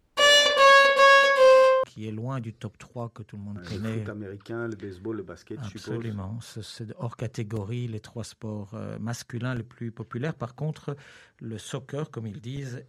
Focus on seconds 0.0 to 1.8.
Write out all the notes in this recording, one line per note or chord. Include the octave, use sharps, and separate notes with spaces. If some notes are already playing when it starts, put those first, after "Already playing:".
D5
C#5
C#5
C5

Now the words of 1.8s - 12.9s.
qui est loin du top 3 que tout le monde connaît. Le foot américain, le baseball, le basket, Absolument, c'est hors catégorie les trois sports euh, masculins les plus populaires. Par contre, le soccer, comme ils disent,